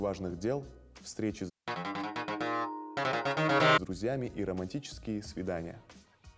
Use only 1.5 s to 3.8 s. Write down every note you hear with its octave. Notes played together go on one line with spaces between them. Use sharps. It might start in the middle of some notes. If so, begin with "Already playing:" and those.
A#2
F2
G2
G2
G#2
A#2
G#2
A#2
C#3
C3
A#2
C#3
D#3
C#3
C3 D#3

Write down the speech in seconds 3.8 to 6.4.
друзьями и романтические свидания.